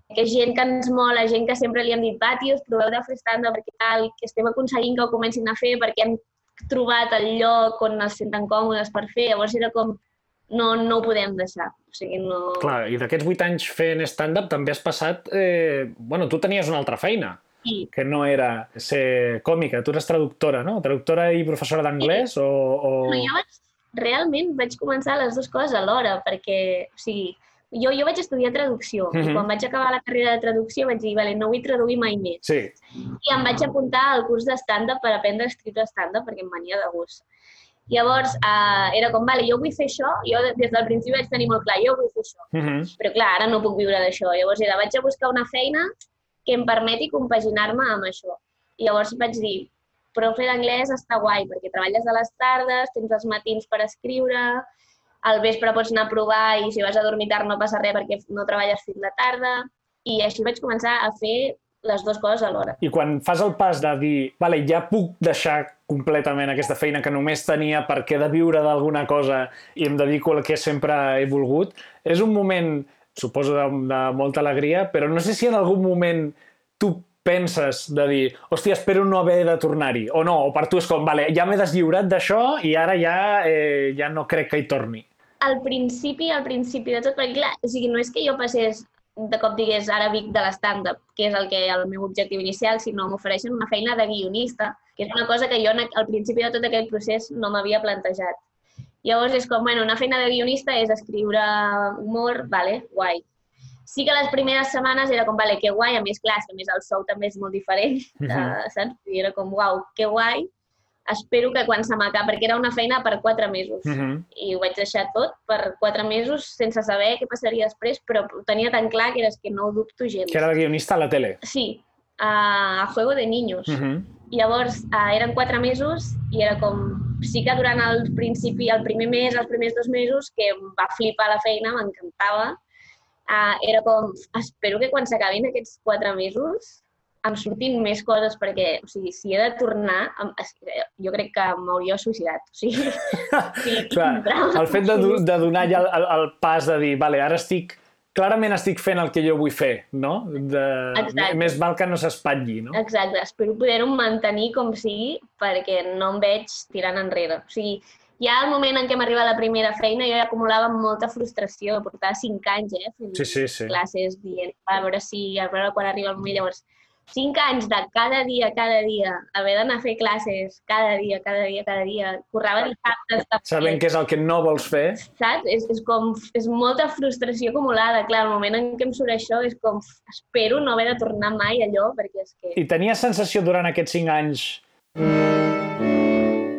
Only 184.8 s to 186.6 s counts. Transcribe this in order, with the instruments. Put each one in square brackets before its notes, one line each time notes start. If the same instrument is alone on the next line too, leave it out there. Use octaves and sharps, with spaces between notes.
[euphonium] D#3 [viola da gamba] G3 G#3 A4
[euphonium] A2 [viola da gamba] D4 F#4